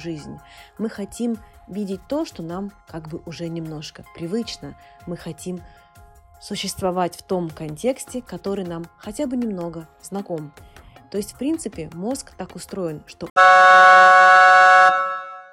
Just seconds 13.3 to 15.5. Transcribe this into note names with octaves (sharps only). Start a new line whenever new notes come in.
C#5 F#5 E6